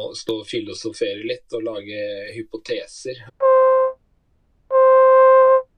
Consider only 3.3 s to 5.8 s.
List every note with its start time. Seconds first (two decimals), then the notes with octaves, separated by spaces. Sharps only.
3.42 C5
4.73 C5